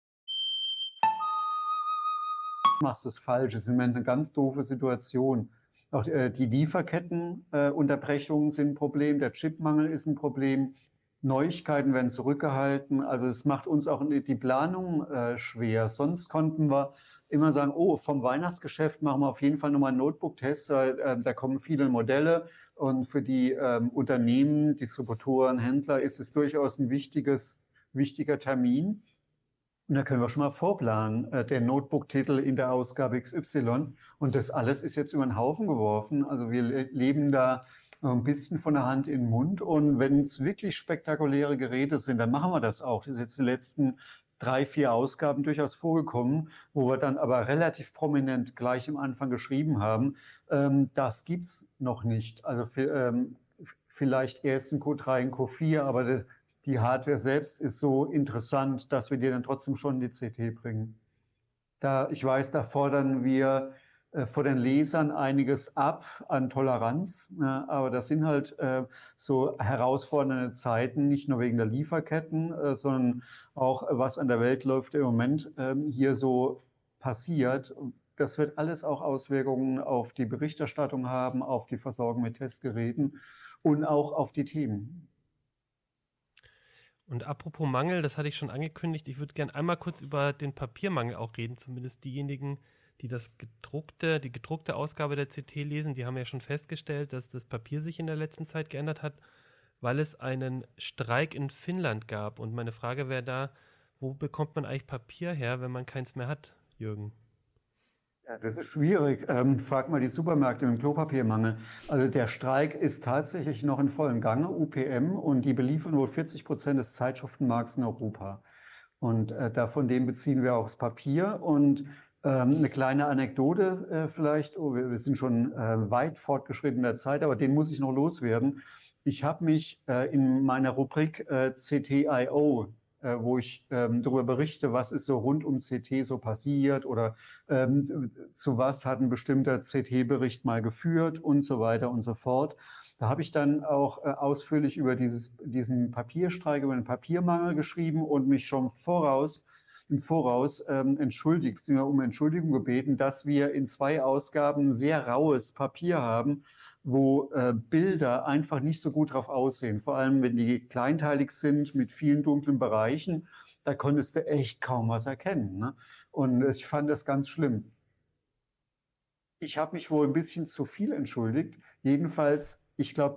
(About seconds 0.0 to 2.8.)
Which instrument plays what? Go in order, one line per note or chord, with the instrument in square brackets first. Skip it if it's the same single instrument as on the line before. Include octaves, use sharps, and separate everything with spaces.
[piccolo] G7
[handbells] A5
[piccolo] D#6
[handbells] C#6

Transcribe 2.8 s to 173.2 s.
machst du es falsch. Es ist im Moment eine ganz doofe Situation. Auch äh, die Lieferkettenunterbrechungen äh, sind ein Problem, der Chipmangel ist ein Problem, Neuigkeiten werden zurückgehalten. Also es macht uns auch die Planung äh, schwer. Sonst konnten wir immer sagen, oh, vom Weihnachtsgeschäft machen wir auf jeden Fall nochmal einen Notebook-Test. Äh, da kommen viele Modelle und für die ähm, Unternehmen, Distributoren, Händler ist es durchaus ein wichtiges, wichtiger Termin. Und da können wir schon mal vorplanen, äh, der Notebook-Titel in der Ausgabe XY. Und das alles ist jetzt über den Haufen geworfen. Also wir leben da ein bisschen von der Hand in den Mund. Und wenn es wirklich spektakuläre Geräte sind, dann machen wir das auch. Das ist jetzt die letzten drei, vier Ausgaben durchaus vorgekommen, wo wir dann aber relativ prominent gleich am Anfang geschrieben haben, ähm, das gibt's noch nicht. Also ähm, vielleicht erst in Q3, in Q4, aber die Hardware selbst ist so interessant, dass wir die dann trotzdem schon in die CT bringen. Da, ich weiß, da fordern wir vor den Lesern einiges ab an Toleranz. Aber das sind halt äh, so herausfordernde Zeiten, nicht nur wegen der Lieferketten, äh, sondern auch, was an der Welt läuft im Moment ähm, hier so passiert. Das wird alles auch Auswirkungen auf die Berichterstattung haben, auf die Versorgung mit Testgeräten und auch auf die Themen. Und apropos Mangel, das hatte ich schon angekündigt, ich würde gerne einmal kurz über den Papiermangel auch reden, zumindest diejenigen, die das gedruckte, die gedruckte Ausgabe der CT lesen, die haben ja schon festgestellt, dass das Papier sich in der letzten Zeit geändert hat, weil es einen Streik in Finnland gab. Und meine Frage wäre da, wo bekommt man eigentlich Papier her, wenn man keins mehr hat, Jürgen? Ja, das ist schwierig. Ähm, frag mal die Supermärkte mit dem Klopapiermangel. Also der Streik ist tatsächlich noch in vollem Gange, UPM, und die beliefern wohl 40 Prozent des Zeitschriftenmarkts in Europa. Und äh, davon dem beziehen wir auch das Papier. Und ähm, eine kleine Anekdote äh, vielleicht. Oh, wir, sind schon äh, weit fortgeschritten in der Zeit, aber den muss ich noch loswerden. Ich habe mich äh, in meiner Rubrik CTIO, wo ich ähm, darüber berichte, was ist so rund um CT so passiert oder ähm, zu was hat ein bestimmter CT-Bericht mal geführt und so weiter und so fort. Da habe ich dann auch ausführlich über dieses, diesen Papierstreik, über den Papiermangel geschrieben und mich schon voraus im Voraus ähm, entschuldigt, beziehungsweise um Entschuldigung gebeten, dass wir in zwei Ausgaben sehr raues Papier haben, wo äh, Bilder einfach nicht so gut drauf aussehen. Vor allem, wenn die kleinteilig sind mit vielen dunklen Bereichen, da konntest du echt kaum was erkennen. Ne? Und ich fand das ganz schlimm. Ich habe mich wohl ein bisschen zu viel entschuldigt. Jedenfalls, ich glaube